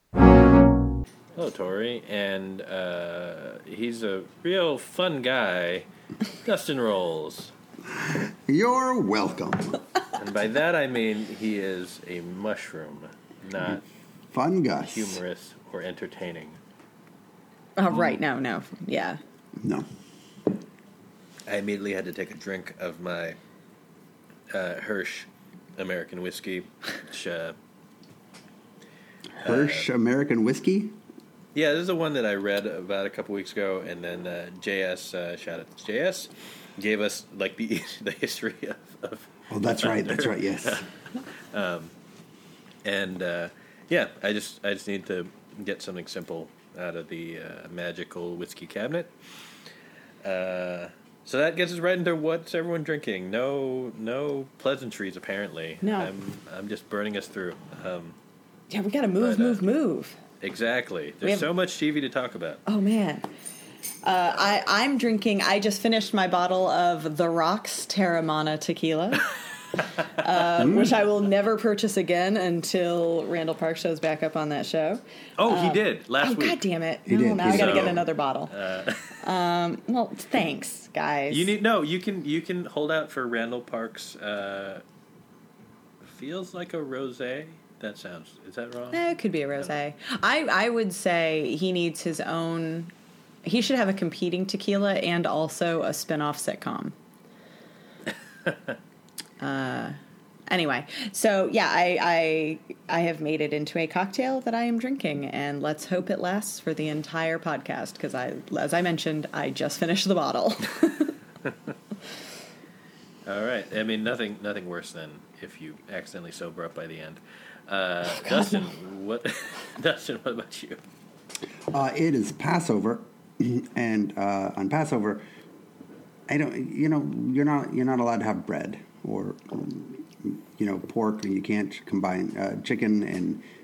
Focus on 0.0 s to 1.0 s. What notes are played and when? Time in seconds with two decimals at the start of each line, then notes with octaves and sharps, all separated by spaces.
0.15 B1 A#2 F#3 A#3 C#4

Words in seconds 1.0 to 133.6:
Hello, Tori. And uh, he's a real fun guy, Dustin Rowles. You're welcome. And by that I mean he is a mushroom, not Fun guy, humorous or entertaining. Oh, right. No, no. Yeah. No. I immediately had to take a drink of my uh, Hirsch American whiskey. Which, uh, Hirsch American whiskey. yeah, this is the one that I read about a couple weeks ago, and then uh, JS, uh, shout out to JS, gave us like the the history of, of Oh, that's right. That's right. Yes. um, and uh, yeah, I just I just need to get something simple out of the uh, magical whiskey cabinet. Uh, so that gets us right into what's everyone drinking. No, no pleasantries apparently. No. I'm I'm just burning us through. Um, Yeah, we got to move, But, uh, move, move. exactly. There's have- so much TV to talk about. Oh, man. Uh, I, I'm drinking, I just finished my bottle of The Rocks Teremana tequila, uh, which I will never purchase again until Randall Park shows back up on that show. Oh, he did last oh, week. God damn it. He no, did. now I got to So, get another bottle. um, well, thanks, guys. You need no. You can you can hold out for Randall Park's. Uh, feels like a rosé. That sounds. Is that wrong? Eh, it could be a rosé. I I would say he needs his own. He should have a competing tequila and also a spin-off sitcom. uh, anyway, so yeah, I, I I have made it into a cocktail that I am drinking, and let's hope it lasts for the entire podcast because I, as I mentioned, I just finished the bottle. All right. I mean, nothing nothing worse than if you accidentally sober up by the end. Uh, Dustin, what? Dustin, what about you? Uh, it is Passover, and uh, on Passover, I don't. You know, you're not you're not allowed to have bread or you know pork. And you can't combine uh, chicken and